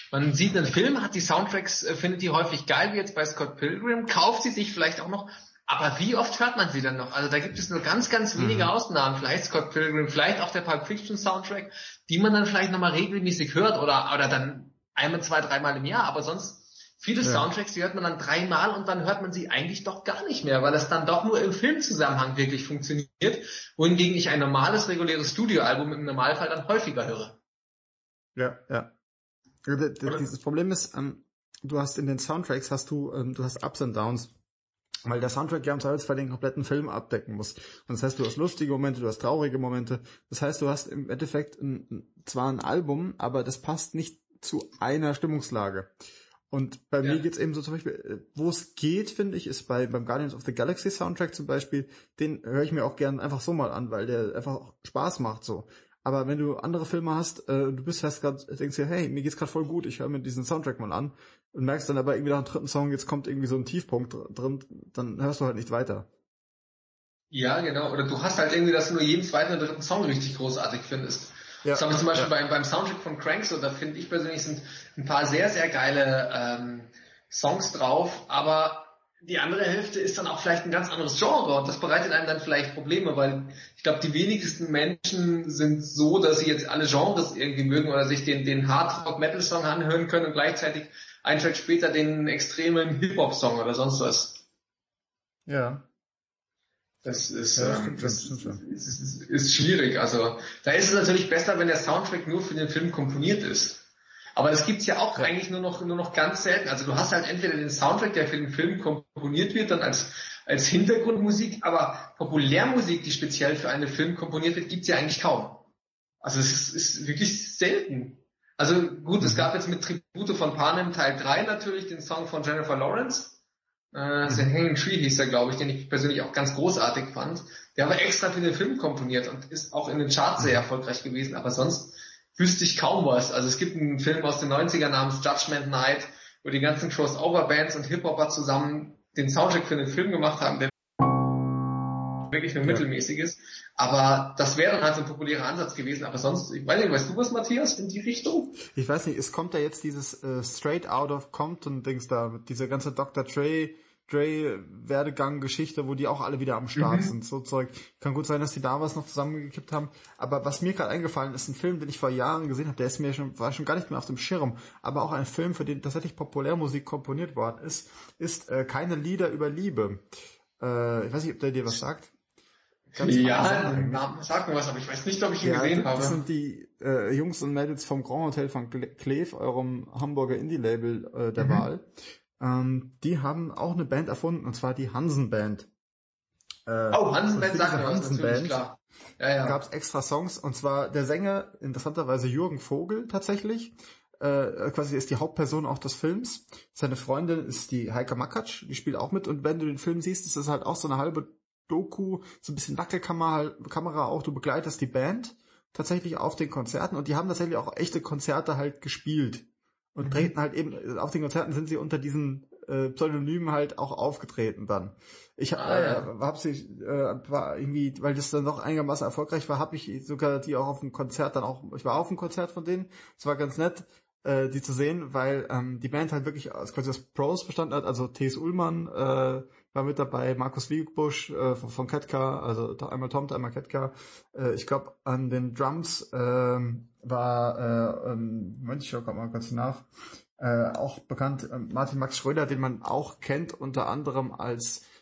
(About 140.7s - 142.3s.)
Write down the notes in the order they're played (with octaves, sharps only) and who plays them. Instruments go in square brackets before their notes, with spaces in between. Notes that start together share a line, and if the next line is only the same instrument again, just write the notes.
[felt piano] C2 C#6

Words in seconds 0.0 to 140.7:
Man sieht einen Film, hat die Soundtracks, äh, findet die häufig geil, wie jetzt bei Scott Pilgrim, kauft sie sich vielleicht auch noch, aber wie oft hört man sie dann noch? Also da gibt es nur ganz, ganz wenige mhm. Ausnahmen, vielleicht Scott Pilgrim, vielleicht auch der Pulp Fiction Soundtrack, die man dann vielleicht nochmal regelmäßig hört oder, oder dann einmal, zwei, dreimal im Jahr, aber sonst Viele ja. Soundtracks, die hört man dann dreimal und dann hört man sie eigentlich doch gar nicht mehr, weil es dann doch nur im Filmzusammenhang wirklich funktioniert, wohingegen ich ein normales, reguläres Studioalbum im Normalfall dann häufiger höre. Ja, ja. Dieses Problem ist, ähm, du hast in den Soundtracks hast du, ähm, du hast Ups und Downs. Weil der Soundtrack ja im Zweifelsfall den kompletten Film abdecken muss. Und das heißt, du hast lustige Momente, du hast traurige Momente. Das heißt, du hast im Endeffekt ein, zwar ein Album, aber das passt nicht zu einer Stimmungslage. Und bei ja. mir geht's eben so zum Beispiel, äh, wo es geht, finde ich, ist bei beim Guardians of the Galaxy Soundtrack zum Beispiel, den höre ich mir auch gern einfach so mal an, weil der einfach auch Spaß macht so. Aber wenn du andere Filme hast, äh, du bist hast gerade, denkst dir, hey, mir geht's gerade voll gut, ich höre mir diesen Soundtrack mal an und merkst dann aber irgendwie nach dem dritten Song, jetzt kommt irgendwie so ein Tiefpunkt drin, dann hörst du halt nicht weiter. Ja, genau. Oder du hast halt irgendwie, dass du nur jeden zweiten oder dritten Song richtig großartig findest. Ja, das haben wir zum Beispiel ja. beim, beim Soundtrack von Crank so, da finde ich persönlich sind ein paar sehr, sehr geile ähm, Songs drauf, aber die andere Hälfte ist dann auch vielleicht ein ganz anderes Genre und das bereitet einem dann vielleicht Probleme, weil ich glaube, die wenigsten Menschen sind so, dass sie jetzt alle Genres irgendwie mögen oder sich den, den Hard-Rock-Metal-Song anhören können und gleichzeitig einen Tag später den extremen Hip-Hop-Song oder sonst was. Ja. Das ist, ja, das, ähm, das, das ist, ist, ist, schwierig. Also da ist es natürlich besser, wenn der Soundtrack nur für den Film komponiert ist. Aber das gibt's ja auch ja. eigentlich nur noch nur noch ganz selten. Also du hast halt entweder den Soundtrack, der für den Film komponiert wird, dann als als Hintergrundmusik, aber Populärmusik, die speziell für einen Film komponiert wird, gibt's ja eigentlich kaum. Also es ist, ist wirklich selten. Also gut, mhm. es gab jetzt mit Tribute von Panem Teil 3 natürlich den Song von Jennifer Lawrence äh, The Hanging Tree hieß er, glaube ich, den ich persönlich auch ganz großartig fand. Der war extra für den Film komponiert und ist auch in den Charts sehr erfolgreich gewesen, aber sonst wüsste ich kaum was. Also es gibt einen Film aus den 90er namens Judgment Night, wo die ganzen Crossover-Bands und Hip-Hopper zusammen den Soundtrack für den Film gemacht haben, der